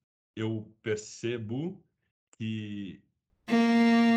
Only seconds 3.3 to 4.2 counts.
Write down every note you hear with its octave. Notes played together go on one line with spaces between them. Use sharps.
A#3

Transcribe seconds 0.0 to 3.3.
eu percebo que